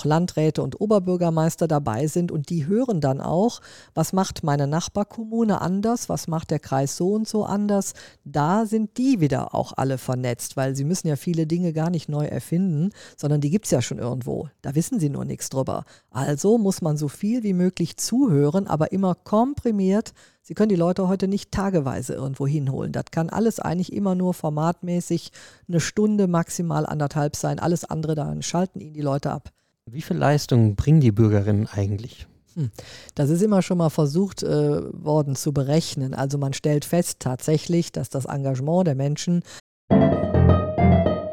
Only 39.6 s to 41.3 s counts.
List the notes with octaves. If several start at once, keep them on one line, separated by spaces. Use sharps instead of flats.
D3 G3 C4 D#4 E5
E5
D#5
D#5
F2 C3 D#5
D#5
F2 C3 G3 F5
E5
D#5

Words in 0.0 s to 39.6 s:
Landräte und Oberbürgermeister dabei sind und die hören dann auch, was macht meine Nachbarkommune anders, was macht der Kreis so und so anders. Da sind die wieder auch alle vernetzt, weil sie müssen ja viele Dinge gar nicht neu erfinden, sondern die gibt es ja schon irgendwo. Da wissen sie nur nichts drüber. Also muss man so viel wie möglich zuhören, aber immer komprimiert Sie können die Leute heute nicht tageweise irgendwo hinholen. Das kann alles eigentlich immer nur formatmäßig eine Stunde, maximal anderthalb sein. Alles andere, dann schalten ihnen die Leute ab. Wie viel Leistung bringen die Bürgerinnen eigentlich? Hm. Das ist immer schon mal versucht äh, worden zu berechnen. Also man stellt fest tatsächlich, dass das Engagement der Menschen